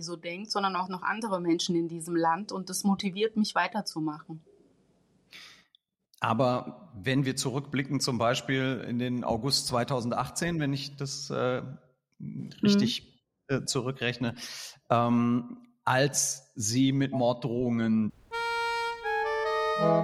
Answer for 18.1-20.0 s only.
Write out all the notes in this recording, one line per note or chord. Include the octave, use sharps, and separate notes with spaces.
A#4
A4 G#5
D5
D#5
E3 G#3